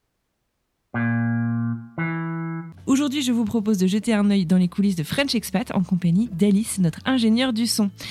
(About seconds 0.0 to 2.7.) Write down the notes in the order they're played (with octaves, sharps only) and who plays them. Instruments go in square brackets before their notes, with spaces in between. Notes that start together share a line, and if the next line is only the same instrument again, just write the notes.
[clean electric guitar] A#2
E3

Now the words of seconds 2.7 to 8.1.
Aujourd'hui, je vous propose de jeter un œil dans les coulisses de French Expat en compagnie d'Alice, notre ingénieure du son.